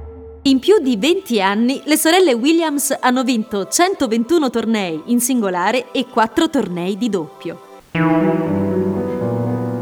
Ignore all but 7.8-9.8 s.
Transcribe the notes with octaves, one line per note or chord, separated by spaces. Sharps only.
D#3 E3
F#3
G2
F#3
B3
A#2
B3